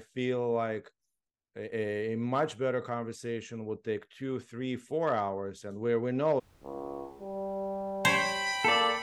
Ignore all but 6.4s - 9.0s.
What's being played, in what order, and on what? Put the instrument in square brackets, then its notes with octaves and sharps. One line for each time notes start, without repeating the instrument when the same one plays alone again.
[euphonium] C#2
G3
[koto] C5 C#5 [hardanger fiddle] G5 B5
[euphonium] A#3 [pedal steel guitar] A4 D5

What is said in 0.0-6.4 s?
feel like a, a, much better conversation would take two, three, four hours, and where we know